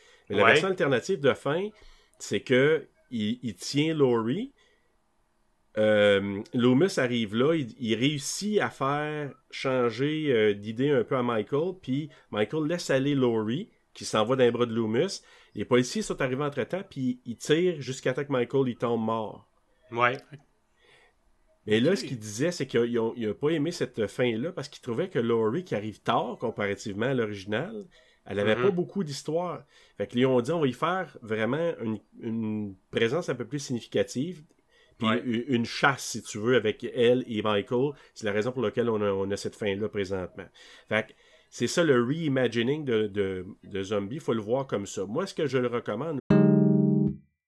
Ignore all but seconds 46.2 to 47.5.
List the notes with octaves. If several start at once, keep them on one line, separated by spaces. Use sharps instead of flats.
D3 F#3 G#3 D#4 G4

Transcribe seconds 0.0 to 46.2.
Mais la version alternative de fin, c'est que il, il tient Laurie. Euh, Loomis arrive là, il, il réussit à faire changer euh, d'idée un peu à Michael, puis Michael laisse aller Laurie, qui s'en va dans les bras de Loomis. Les policiers sont arrivés entre-temps, puis ils tirent jusqu'à temps que Michael il tombe mort. ouais Mais là, ce qu'il disait, c'est qu'il n'a pas aimé cette fin-là parce qu'il trouvait que Laurie, qui arrive tard comparativement à l'original, elle avait Mhm. pas beaucoup d'histoire. Fait que lui ont dit, on va y faire vraiment une, une présence un peu plus significative. Puis Ouais. une, chasse, si tu veux, avec elle et Michael. C'est la raison pour laquelle on a, on a cette fin-là présentement. Fait que c'est ça le reimagining de, de, de Zombie. faut le voir comme ça. Moi, est-ce que je le recommande?